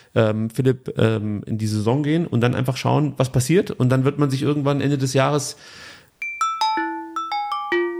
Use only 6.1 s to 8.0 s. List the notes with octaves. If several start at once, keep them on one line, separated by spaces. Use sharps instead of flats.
D7
E6
A5
E4
E6
G#5
D6
F4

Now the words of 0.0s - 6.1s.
ähm, Philipp ähm, in die Saison gehen und dann einfach schauen, was passiert und dann wird man sich irgendwann Ende des Jahres